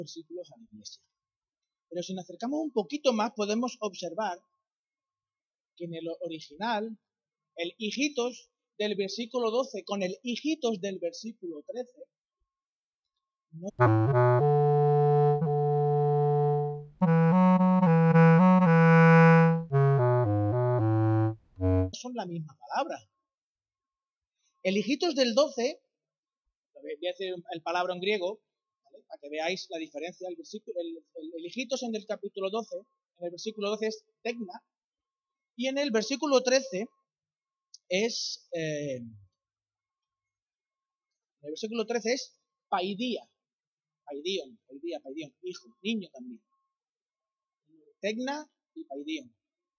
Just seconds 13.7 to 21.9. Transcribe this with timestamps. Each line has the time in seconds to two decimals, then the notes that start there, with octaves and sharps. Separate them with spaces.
13.80 B2
13.87 A2
14.07 C#3
14.13 B2
14.40 D3
15.41 E3
15.47 D3
17.02 F#3
17.06 E3
17.32 F#3
17.59 F#3
17.81 F#3
17.87 E3
18.13 E3
18.39 F#3
18.60 F#3
18.66 E3
19.73 C#3
19.99 B2
20.25 G#2
20.53 B2
20.80 A2
21.59 F#2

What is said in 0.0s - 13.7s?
versículos a la iglesia. Pero si nos acercamos un poquito más podemos observar que en el original el hijitos del versículo 12 con el hijitos del versículo 13 no